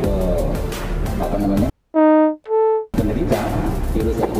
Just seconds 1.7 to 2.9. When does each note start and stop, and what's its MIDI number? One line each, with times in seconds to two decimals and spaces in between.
1.95 2.30 63
2.48 2.82 69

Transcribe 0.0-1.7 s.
uh, apa namanya